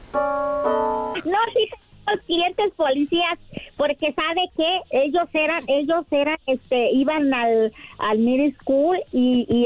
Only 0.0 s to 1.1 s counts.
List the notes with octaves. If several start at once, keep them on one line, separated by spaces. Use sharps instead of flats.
C#4 D5
B3 A4 D#5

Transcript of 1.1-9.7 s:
no, sí, los clientes policías porque sabe que ellos eran ellos eran este iban al al middle school y, y